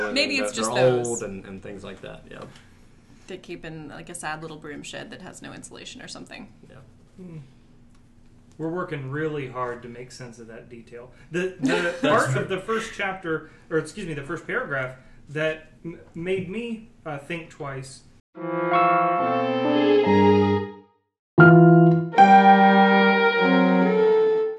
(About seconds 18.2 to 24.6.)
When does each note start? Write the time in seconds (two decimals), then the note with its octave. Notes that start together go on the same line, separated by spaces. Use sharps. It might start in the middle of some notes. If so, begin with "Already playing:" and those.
18.39 E3 F3
18.71 F5 C#6 E6
19.19 B2 C4 A4
19.65 D4 G#4
20.06 G2 A#4 A#5
21.38 E3 F4 F6
22.18 G3 A#4 G5
23.38 F#3 C4
23.84 A4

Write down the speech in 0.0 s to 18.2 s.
And Maybe they're, it's just they're those. old and, and things like that. Yeah, They keep in like a sad little broom shed that has no insulation or something. yeah. We're working really hard to make sense of that detail. The the part of the first chapter, or excuse me, the first paragraph that m- made me uh, think twice